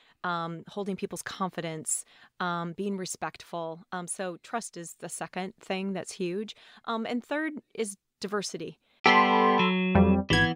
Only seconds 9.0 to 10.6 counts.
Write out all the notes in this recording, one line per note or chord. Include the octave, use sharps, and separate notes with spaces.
G3 B3 G4 A4 B5 C6
F#3
F2 G3
G#1 E3 B3 G#6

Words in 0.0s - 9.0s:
um, holding people's confidence, um, being respectful. Um, so trust is the second thing that's huge. Um, and third is diversity